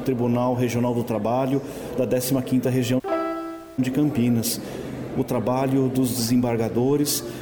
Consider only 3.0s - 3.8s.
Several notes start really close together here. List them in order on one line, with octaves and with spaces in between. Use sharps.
G4 E4 E5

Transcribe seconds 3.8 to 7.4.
de Campinas. O trabalho dos desembargadores